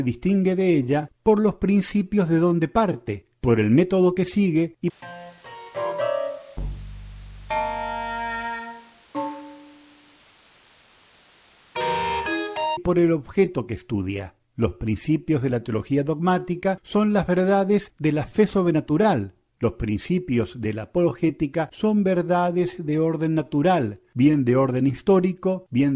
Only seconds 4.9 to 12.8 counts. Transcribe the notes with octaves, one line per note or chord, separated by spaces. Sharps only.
F3
F#4 A#4
E3 G3 F4 A#4
C#4 D#4 D5 E5
G1
A#3 D#5 A5
D4 C#5 A5
F#4 G4 A#4 B4 D#5
E4 G#4 D#5
D#5 A#5